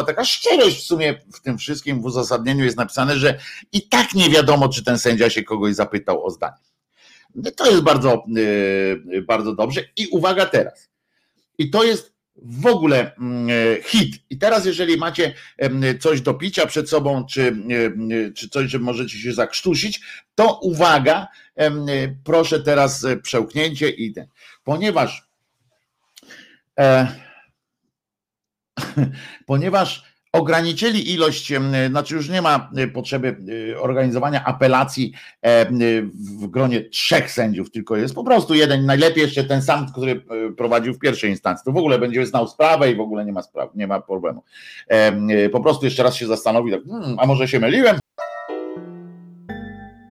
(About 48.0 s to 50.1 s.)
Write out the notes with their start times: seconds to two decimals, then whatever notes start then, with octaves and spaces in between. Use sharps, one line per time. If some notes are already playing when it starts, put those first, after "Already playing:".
48.18 D5 E5 F5 B5 E6 A#6
48.48 D#4 F#4 G4 A4 B4
48.76 F3
49.49 G1 G#3 A#3 G5 A6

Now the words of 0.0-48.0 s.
taka szczerość w sumie w tym wszystkim, w uzasadnieniu jest napisane, że i tak nie wiadomo, czy ten sędzia się kogoś zapytał o zdanie. To jest bardzo, bardzo dobrze. I uwaga teraz. I to jest w ogóle mm, e, hit. I teraz, jeżeli macie coś do picia przed sobą, czy, czy coś, że możecie się zakrztusić, to uwaga, proszę teraz e, przełknięcie i ten. Ponieważ e, ponieważ ograniczyli ilość, znaczy już nie ma e, potrzeby e, organizowania apelacji e, w gronie trzech sędziów, tylko jest po prostu jeden, najlepiej jeszcze ten sam, który prowadził w pierwszej instancji. To w ogóle będzie znał sprawę i w ogóle nie ma sprawy, nie ma problemu. Po prostu jeszcze raz się zastanowi, tak, hmm, a może się myliłem?